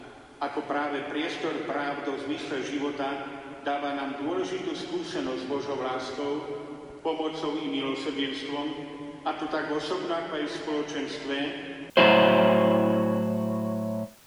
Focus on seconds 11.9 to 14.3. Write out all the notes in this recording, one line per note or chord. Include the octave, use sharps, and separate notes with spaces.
A2 F#3 E4 F#4 C5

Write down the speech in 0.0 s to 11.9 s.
ako práve priestor práv do zmysle života dáva nám dôležitú skúsenosť Božou láskou, pomocou i milosrdenstvom, a to tak osobno ako aj v spoločenstve,